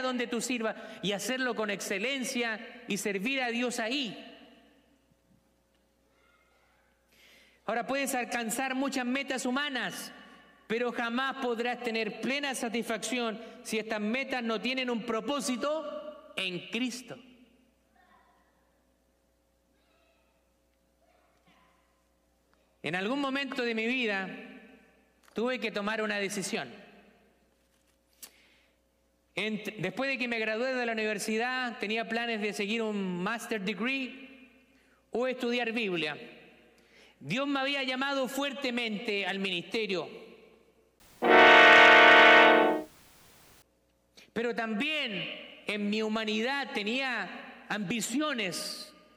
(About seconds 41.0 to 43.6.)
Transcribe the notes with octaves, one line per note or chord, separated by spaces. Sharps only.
F3 F#3 A3 A#3 D#4 F#4